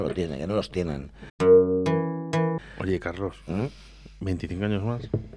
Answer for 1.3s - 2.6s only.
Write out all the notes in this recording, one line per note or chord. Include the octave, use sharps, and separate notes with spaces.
F#2
E3
E3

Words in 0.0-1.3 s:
lo tienen, que no los tienen.